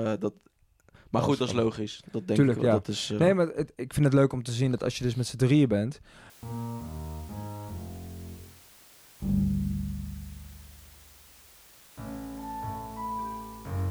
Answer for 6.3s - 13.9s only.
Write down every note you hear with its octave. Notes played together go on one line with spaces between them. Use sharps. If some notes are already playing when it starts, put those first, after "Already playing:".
A#2
D#2
G#2
F1
G#1 D2 G3
A1
A5
A2
B5
G4
F#1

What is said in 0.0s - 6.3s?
dat... Maar goed, dat is logisch. Dat denk Tuurlijk, ik wel. ja. Dat is, eh, Nee, maar het- ik vind het leuk om te zien dat als je dus met z'n drieën bent